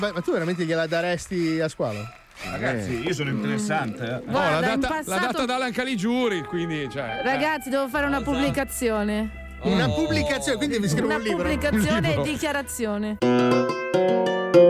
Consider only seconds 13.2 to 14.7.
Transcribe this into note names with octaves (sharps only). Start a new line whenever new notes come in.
B2
E5
C5
C5
F#3
A#3
D5
F3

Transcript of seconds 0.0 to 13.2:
ba- Ma tu veramente gliela daresti a squalo? Ragazzi, io sono interessante. eh. Oh, Guarda, l'ha in data, passato- l'ha data da Alan Caligiuri, quindi, cioè. Ragazzi, devo fare una pubblicazione. Una pubblicazione, quindi mi scrivo Una un libro. pubblicazione Libro. e dichiarazione.